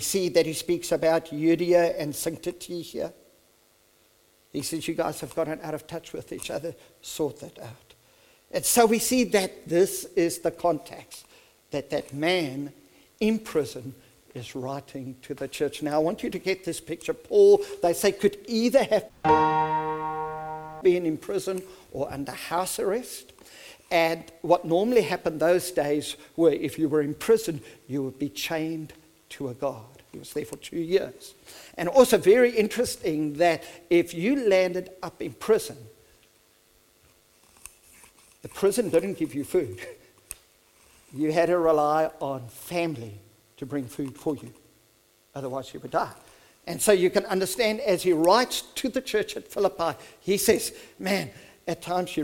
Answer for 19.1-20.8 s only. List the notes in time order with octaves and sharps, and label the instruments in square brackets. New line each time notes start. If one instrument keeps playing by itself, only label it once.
[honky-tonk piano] D#3 A#4